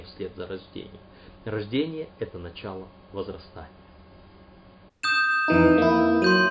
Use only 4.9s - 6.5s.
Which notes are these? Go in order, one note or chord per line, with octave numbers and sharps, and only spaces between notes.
D#6 G6 E7
F2 E3 D#4
A#3 E4
F#3 C6 G6 D#7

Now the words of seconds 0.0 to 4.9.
вслед за рождением. Рождение– это начало возрастания.